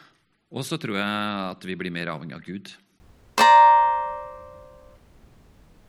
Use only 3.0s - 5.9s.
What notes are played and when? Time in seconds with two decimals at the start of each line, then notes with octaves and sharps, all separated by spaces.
3.38 C5 D5 A#5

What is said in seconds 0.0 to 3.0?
Og så tror jeg at vi blir mer avhengig av Gud.